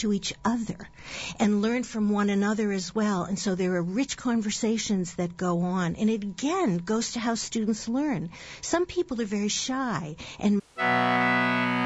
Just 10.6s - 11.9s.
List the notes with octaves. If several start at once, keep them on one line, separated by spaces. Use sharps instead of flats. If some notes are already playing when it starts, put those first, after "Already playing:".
B2 F#3 B3 E5
E5